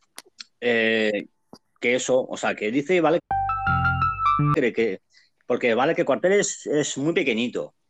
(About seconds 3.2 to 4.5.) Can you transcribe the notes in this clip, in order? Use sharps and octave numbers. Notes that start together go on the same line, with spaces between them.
G1 G5
E6
F2 C3 F6
F6
G1 E6
D6
D3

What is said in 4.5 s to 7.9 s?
Que, que porque vale que el cuartel es, es muy pequeñito,